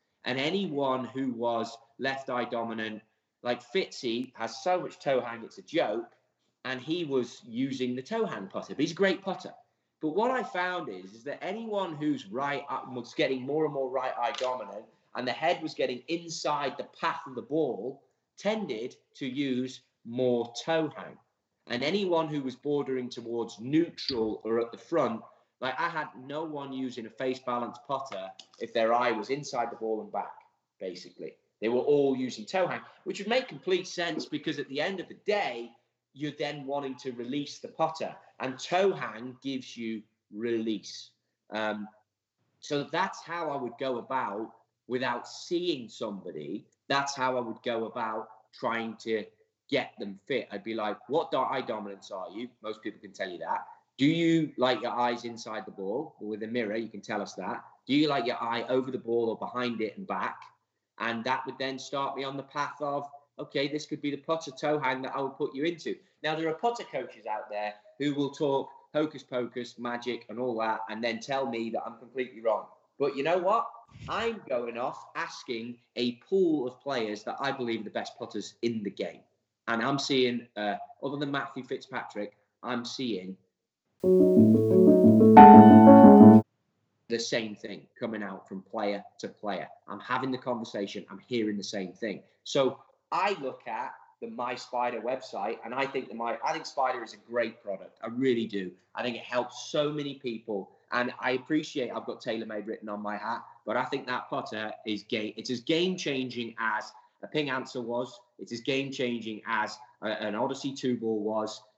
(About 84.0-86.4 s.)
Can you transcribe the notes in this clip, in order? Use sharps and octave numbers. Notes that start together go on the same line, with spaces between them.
F#3
D#4
A2
A3
F#3
D#4
A2
A3
G#3 F#5 A5
A2
A2
C#4
G#3
A2